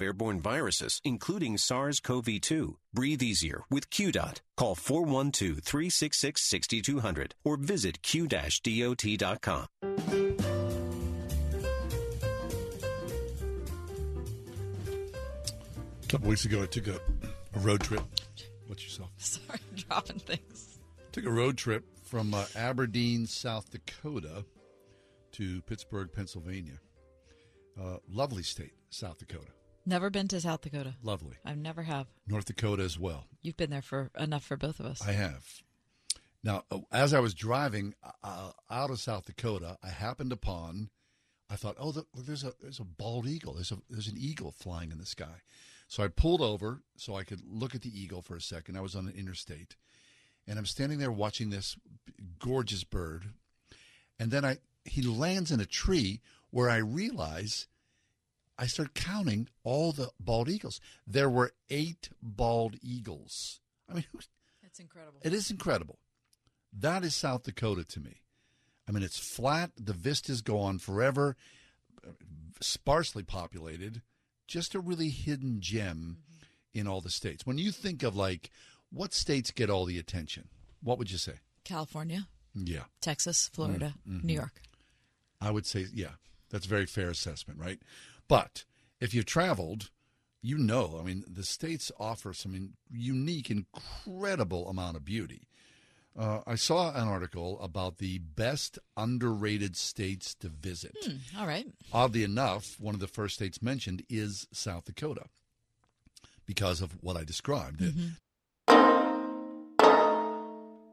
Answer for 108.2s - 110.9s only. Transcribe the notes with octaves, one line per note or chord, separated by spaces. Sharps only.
A#3 C4 D#4
A3 D#4